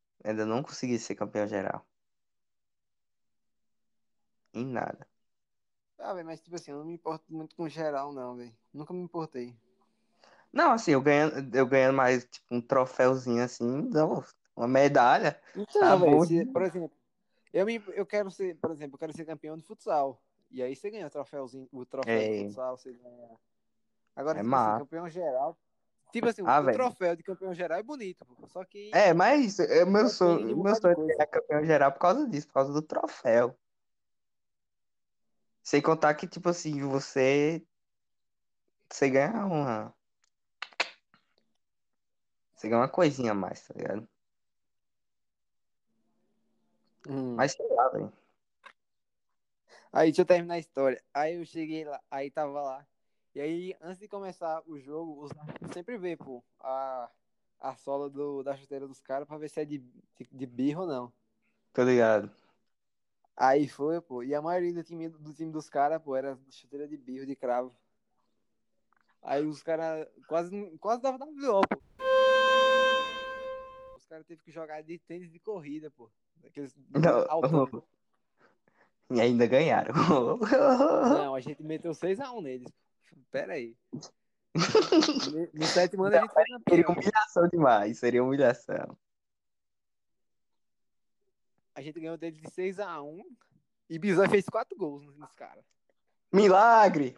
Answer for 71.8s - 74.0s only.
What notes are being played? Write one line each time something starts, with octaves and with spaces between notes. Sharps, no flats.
C5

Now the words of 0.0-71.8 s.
Ainda não consegui ser campeão geral. Em nada. Ah, velho, mas tipo assim, eu não me importo muito com geral, não, velho. Nunca me importei. Não, assim, eu ganhando, eu ganhando mais, tipo, um troféuzinho assim, uma medalha. Então, Tá bom. se- por exemplo, eu, me, eu quero ser, por exemplo, eu quero ser campeão de futsal. E aí você ganha o troféuzinho, o troféu É. de futsal, você ganha. Agora, É assim, massa. campeão geral. Tipo assim, Ah, o velho. troféu de campeão geral é bonito, pô. Só que. É, mas é, meu Depende sonho, meu sonho coisa. é campeão geral por causa disso, por causa do troféu. Sem contar que, tipo assim, você. Você ganha uma. Você ganha uma coisinha a mais, tá ligado? Hum. Mas sei lá, velho. Aí, deixa eu terminar a história. Aí eu cheguei lá, aí tava lá. E aí, antes de começar o jogo, os árbitros sempre vê, pô, a, a sola do, da chuteira dos caras pra ver se é de, de, de birro ou não. Tô ligado. Aí foi, pô. E a maioria do time, do time dos caras, pô, era chuteira de birro, de cravo. Aí os caras quase, quase dava WO, pô.